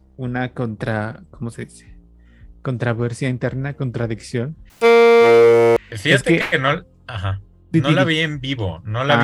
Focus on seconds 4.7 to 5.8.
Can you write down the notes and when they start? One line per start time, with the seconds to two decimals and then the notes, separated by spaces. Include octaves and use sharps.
4.83 A#3
5.24 A#2